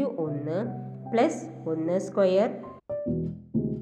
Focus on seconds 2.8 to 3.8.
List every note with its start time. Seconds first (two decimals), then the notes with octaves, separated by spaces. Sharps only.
2.89 D5
3.06 E1 E2 B2 G#3 B3
3.54 D2 C3 E3 G#3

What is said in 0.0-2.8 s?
ഒന്ന് പ്ലസ് ഒന്ന് സ്ക്വയർ